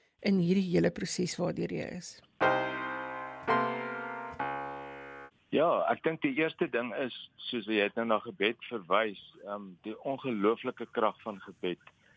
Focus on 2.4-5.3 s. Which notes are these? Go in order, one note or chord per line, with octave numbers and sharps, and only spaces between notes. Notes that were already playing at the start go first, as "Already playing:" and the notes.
C2 C3 D#4 C5 G5 F6
C3 A#3 B3 A4 A#4 C6
C#2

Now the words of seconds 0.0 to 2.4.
in hierdie hele proses waardeur jy is.